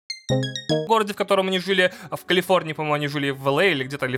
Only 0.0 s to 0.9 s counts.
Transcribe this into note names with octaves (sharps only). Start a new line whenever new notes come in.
C7
C3 G#3 C4 A#6
G#6
A#6
D#3 A#3 D#4 G#6